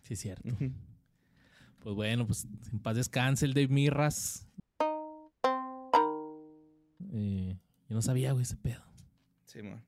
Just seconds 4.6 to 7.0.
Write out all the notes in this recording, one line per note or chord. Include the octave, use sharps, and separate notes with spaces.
D#4
C4
D#3 A#5 B5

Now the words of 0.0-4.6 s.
sí es cierto. Pues bueno, pues en paz descanse el Dave Mirras.